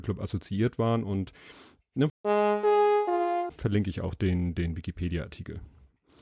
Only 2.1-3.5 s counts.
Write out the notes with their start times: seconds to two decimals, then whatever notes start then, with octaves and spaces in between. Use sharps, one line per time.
2.25 G#3
2.64 G#4
3.08 F4